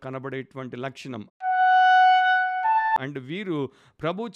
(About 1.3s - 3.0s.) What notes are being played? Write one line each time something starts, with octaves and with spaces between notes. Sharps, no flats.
F#5
A5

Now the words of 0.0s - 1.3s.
కనబడేటువంటి లక్షణం.